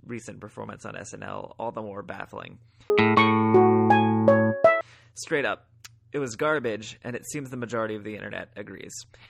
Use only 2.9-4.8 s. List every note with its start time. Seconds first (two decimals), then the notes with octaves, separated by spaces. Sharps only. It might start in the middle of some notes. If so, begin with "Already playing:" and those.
Already playing: G#4
2.99 A2
3.17 A2 C#6
3.54 F#4
3.90 G#5
4.28 C#5
4.64 E5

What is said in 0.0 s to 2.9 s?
recent performance on SNL all the more baffling.